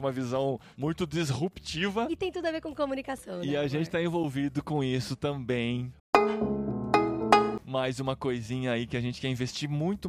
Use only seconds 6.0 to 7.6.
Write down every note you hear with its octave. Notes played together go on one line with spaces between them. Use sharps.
A3 G#4
C#2
B2
E4 G#4
A3
G#4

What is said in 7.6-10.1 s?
Mais uma coisinha aí que a gente quer investir muito